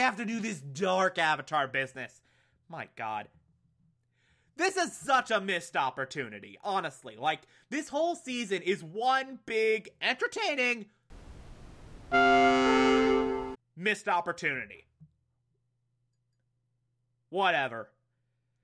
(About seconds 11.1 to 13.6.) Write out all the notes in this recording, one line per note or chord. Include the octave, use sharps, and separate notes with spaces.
C3 F5
A4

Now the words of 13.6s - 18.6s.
missed opportunity. Whatever.